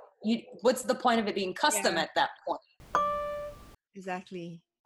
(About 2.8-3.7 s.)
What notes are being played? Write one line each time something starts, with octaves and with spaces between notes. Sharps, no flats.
D5 D6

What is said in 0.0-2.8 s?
you what's the point of it being custom yeah. at that point